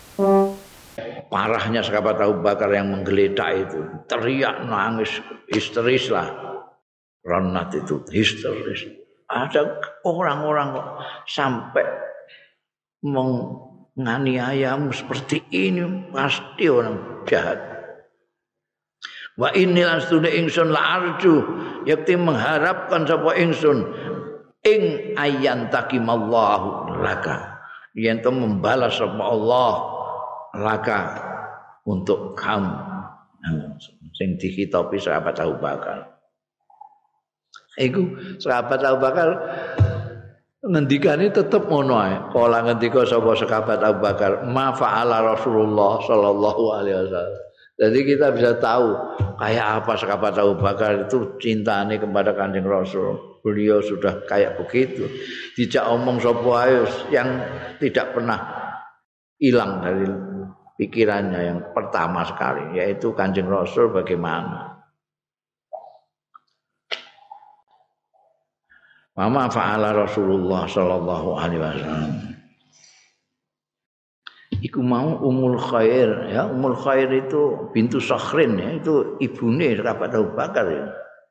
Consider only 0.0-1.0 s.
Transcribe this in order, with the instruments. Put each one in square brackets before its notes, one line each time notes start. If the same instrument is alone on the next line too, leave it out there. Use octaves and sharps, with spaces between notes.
[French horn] G3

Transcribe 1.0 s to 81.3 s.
parahnya sahabat Abu Bakar yang menggeletak itu. Teriak nangis histeris lah. Ronat itu histeris ada orang-orang kok sampai menganiayamu seperti ini pasti orang jahat. Wa inilah studi ingsun la arju yakti mengharapkan sapa ingsun ing ayan takimallahu laka yen to membalas sapa Allah laka untuk kamu sing dikitopi sahabat Abu Bakar. Iku sahabat Abu Bakar ngendikane tetep ngono ae. Kala ngendika sapa sahabat Abu Bakar, "Ma fa'ala Rasulullah sallallahu alaihi wasallam." Jadi kita bisa tahu kayak apa sahabat Abu Bakar itu cintanya kepada Kanjeng Rasul. Beliau sudah kayak begitu. Dijak omong ae yang tidak pernah hilang dari pikirannya yang pertama sekali yaitu Kanjeng Rasul bagaimana. Mama fa'ala Rasulullah sallallahu alaihi wasallam. Iku mau Umul Khair ya, Umul Khair itu bintu Sakhrin ya, itu ibune sahabat Abu Bakar ya.